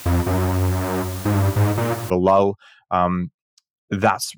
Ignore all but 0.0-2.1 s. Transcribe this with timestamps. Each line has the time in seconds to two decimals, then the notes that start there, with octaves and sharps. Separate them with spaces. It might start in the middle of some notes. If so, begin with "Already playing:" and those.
0.06 F2
0.26 F#2
1.25 G#2
1.34 G2
1.56 G#2
1.78 A#2